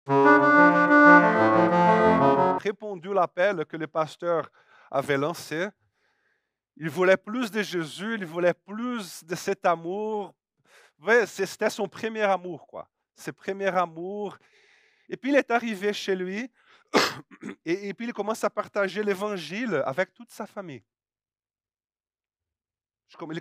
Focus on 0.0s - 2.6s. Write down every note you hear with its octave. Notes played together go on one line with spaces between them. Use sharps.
C#3
D4
D4
F3
D4
D4
F3
A3
A2
F3
F3
A3
F2
C#3
F#3